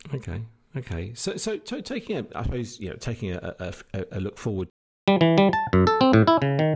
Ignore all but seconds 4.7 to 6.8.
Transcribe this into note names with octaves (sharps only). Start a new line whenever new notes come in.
G3
E3
G3
A5
F#2
A4
C4
A2
E4
C#3
D#3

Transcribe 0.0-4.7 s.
Okay. Okay, so so taking a, I suppose you know taking a, a, a look forward